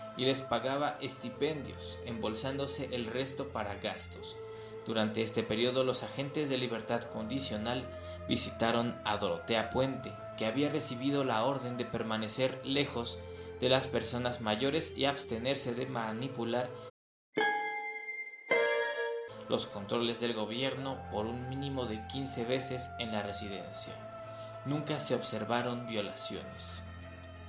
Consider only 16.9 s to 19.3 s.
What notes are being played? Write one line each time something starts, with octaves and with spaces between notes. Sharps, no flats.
A4 G#5 C7
A#4 C5 D5 E5 G#6